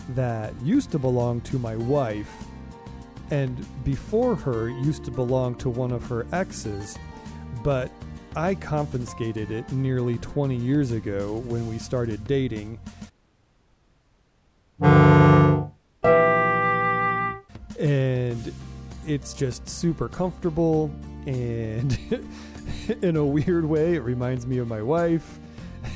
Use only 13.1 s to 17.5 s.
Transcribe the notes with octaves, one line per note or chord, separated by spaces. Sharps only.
D2 G2 D3 D#3 F3
A#1 E3 G4 B4 E5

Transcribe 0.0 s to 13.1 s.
that used to belong to my wife, and before her used to belong to one of her exes, but I confiscated it nearly 20 years ago when we started dating,